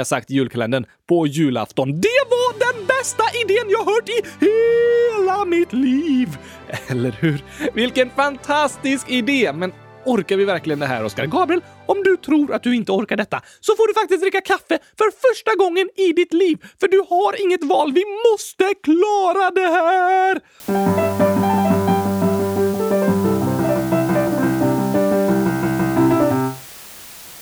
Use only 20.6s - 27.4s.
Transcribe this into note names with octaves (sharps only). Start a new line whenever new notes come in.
G3
G5
G2
E5
G3
G2 D5
G2
G5
A5
G3 G5
E5
G2
G2 G5
G3
G2 E5
G3
G3 G4
G3
A4
G3 D5
C5
G2
C2 A4
C3
C5
C2
E5
D5
C2
C2 E5
C2
D5
C2 D4
C4
C2
C3 D4
G3
G3 D4
G3
C2
C2
C2
C2
C3 E4
C3 E4
D4
C3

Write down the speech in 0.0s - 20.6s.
har sagt i julkalendern på julafton? Det var den bästa idén jag hört i hela mitt liv! Eller hur? Vilken fantastisk idé! Men orkar vi verkligen det här, Oskar? Gabriel, om du tror att du inte orkar detta så får du faktiskt dricka kaffe för första gången i ditt liv. För du har inget val. Vi måste klara det här!